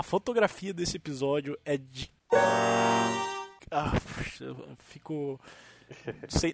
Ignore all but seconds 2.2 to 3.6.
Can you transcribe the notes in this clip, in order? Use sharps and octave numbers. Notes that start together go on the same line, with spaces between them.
F#2 A#2 G4 B4 C#5 G5 A#5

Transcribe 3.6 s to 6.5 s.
Ah, eu fico. Sei,